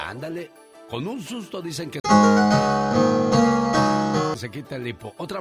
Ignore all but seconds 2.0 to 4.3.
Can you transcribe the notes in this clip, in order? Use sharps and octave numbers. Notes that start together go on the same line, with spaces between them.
G#4
G#2 G#3 C#4 F#4
A#4
F#5
C#2 C#3 F#3 D#4 F#5
A#1 G#2 D#3
C#2 C#3 A#3 C#4
C#2 C#3 F#3 D#4 F#4
D#3 F#3